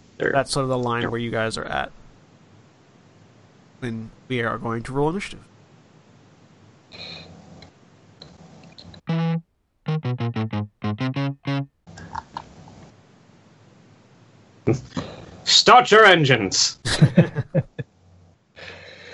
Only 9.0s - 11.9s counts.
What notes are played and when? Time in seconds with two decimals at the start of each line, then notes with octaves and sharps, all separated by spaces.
9.09 E3
9.88 D#3
10.05 B2
10.20 A#2
10.36 A2
10.53 G#2
10.84 G#2
11.01 C3
11.16 C#3
11.47 C#3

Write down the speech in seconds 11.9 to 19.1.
Start your engines.